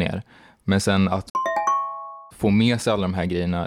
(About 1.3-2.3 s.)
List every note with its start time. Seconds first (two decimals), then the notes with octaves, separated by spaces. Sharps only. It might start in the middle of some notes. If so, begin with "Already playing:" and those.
1.35 C6
1.46 E5
1.56 G#5
1.67 C#6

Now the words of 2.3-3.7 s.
få med sig alla de här grejerna